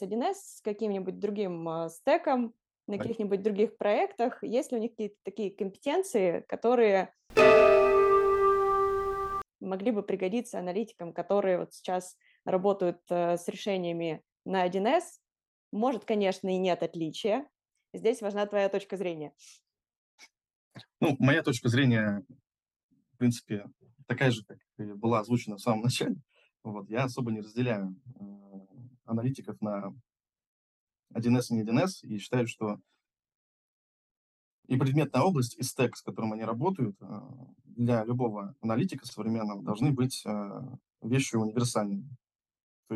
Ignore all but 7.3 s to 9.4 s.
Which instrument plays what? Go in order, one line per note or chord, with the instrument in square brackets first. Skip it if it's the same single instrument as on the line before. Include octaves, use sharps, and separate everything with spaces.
[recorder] G4 [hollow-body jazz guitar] A4 D#5 E5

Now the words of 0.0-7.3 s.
1С, с каким-нибудь другим а, стеком, на каких-нибудь других проектах, есть ли у них какие-то такие компетенции, которые